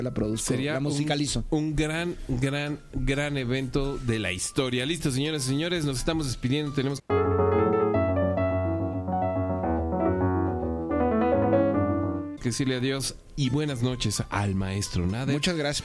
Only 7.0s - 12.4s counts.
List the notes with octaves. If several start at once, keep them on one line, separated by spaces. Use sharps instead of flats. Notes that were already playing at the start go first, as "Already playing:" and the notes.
F#2 G#4
A4
F#2 G#4
A4
F#3 G#4
A4
A2 G#4
A4
F#3 G#4
A4
A2 G#4
F#2 E5
F#2
D5
F#3
F#2 E5
F#2
E3
F#2
F#2
F#3 F#5
F#2 E5
F#2
F#3
E2
E2
F#3
E4
F#2 F#4
F#2
E3
E2
E2
E3
E2 D4
B3
E2
A3
E3 B3
G#2 C#4
B3
E3
C#4
G#2
F#2 D4
E3
F#2